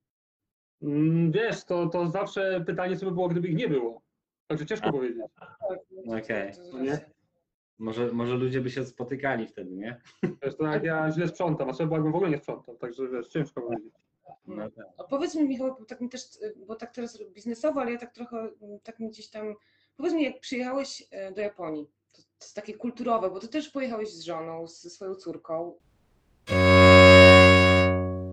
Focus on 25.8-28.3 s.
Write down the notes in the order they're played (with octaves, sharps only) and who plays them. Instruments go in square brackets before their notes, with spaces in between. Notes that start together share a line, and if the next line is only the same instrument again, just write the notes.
[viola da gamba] F#2 C#5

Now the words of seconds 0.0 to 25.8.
Mm, Wiesz, to, to zawsze pytanie, co by było, gdyby ich nie było. Także ciężko powiedzieć. Okej. Nie? Może, może ludzie by się spotykali wtedy, nie? Wiesz, to jak ja źle sprzątam, a trzeba jakbym w ogóle nie sprzątał, także wiesz, ciężko powiedzieć. No tak. A powiedz mi, Michał, bo tak mi też, bo tak teraz biznesowo, ale ja tak trochę, tak mi gdzieś tam, powiedz mi, jak przyjechałeś e, do Japonii, to, to jest takie kulturowe, bo ty też pojechałeś z żoną, ze swoją córką.